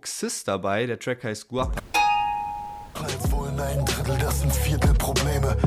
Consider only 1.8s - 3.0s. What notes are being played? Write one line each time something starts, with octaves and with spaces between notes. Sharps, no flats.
G#5 A#5 D#6